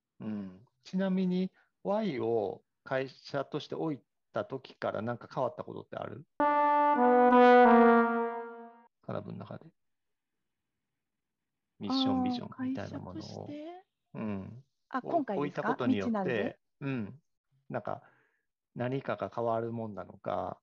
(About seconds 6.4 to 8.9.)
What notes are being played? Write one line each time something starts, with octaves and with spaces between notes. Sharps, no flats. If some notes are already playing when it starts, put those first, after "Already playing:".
Already playing: D4
B3
B3
A#3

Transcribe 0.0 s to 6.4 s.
うんちなみに Y を会社として置いた時から何か変わったことってある？